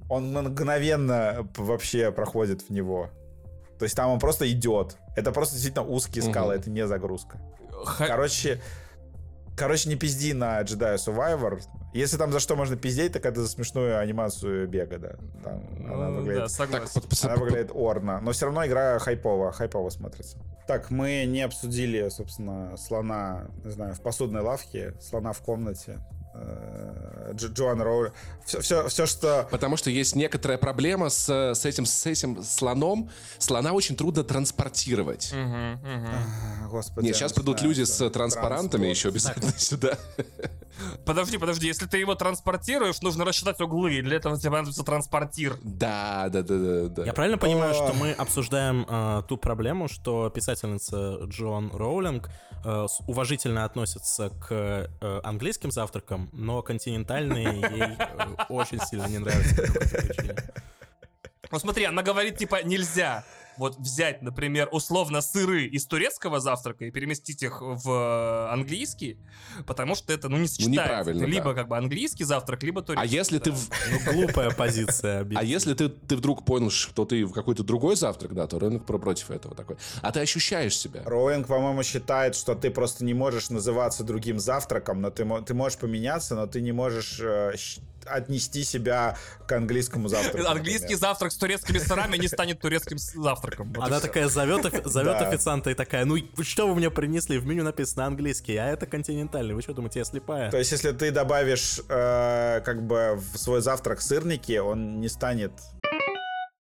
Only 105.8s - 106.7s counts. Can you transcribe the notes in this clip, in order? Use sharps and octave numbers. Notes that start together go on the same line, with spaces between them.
D5
D#4
C#5
G4
F#5